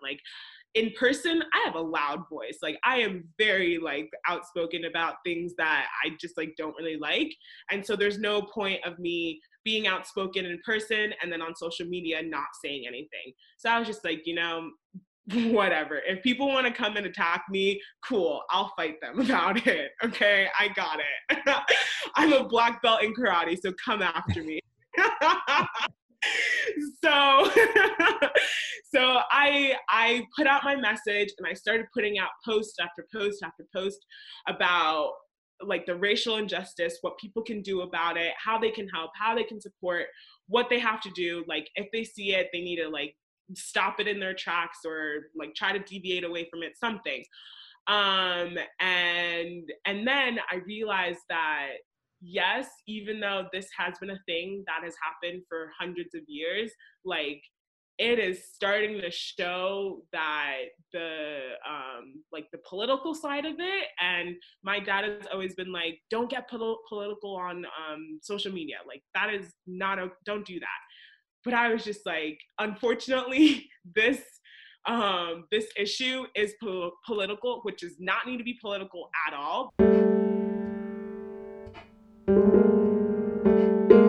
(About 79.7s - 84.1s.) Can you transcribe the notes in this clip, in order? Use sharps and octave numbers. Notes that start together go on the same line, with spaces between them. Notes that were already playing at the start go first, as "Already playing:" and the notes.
G3 A3
G3
G#3
A3
G#3 A#3
G3 A3
G#3 A#3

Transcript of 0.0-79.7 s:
Like in person i have a loud voice. Like i am very like outspoken about things that i just like don't really like and so there's no point of me being outspoken in person and then on social media not saying anything. So i was just like you know whatever. If people want to come and attack me, cool, I'll fight them about it. Okay, I got it. I'm a black belt in karate, so come after me. so so I I put out my message and I started putting out post after post after post about like the racial injustice, what people can do about it, how they can help, how they can support, what they have to do. Like if they see it, they need to like stop it in their tracks or like try to deviate away from it something. Um and and then i realized that yes even though this has been a thing that has happened for hundreds of years like it is starting to show that the um like the political side of it and my dad has always been like don't get pol- political on um social media. Like that is not a don't do that but I was just like, unfortunately, this um, this issue is po- political, which does not need to be political at all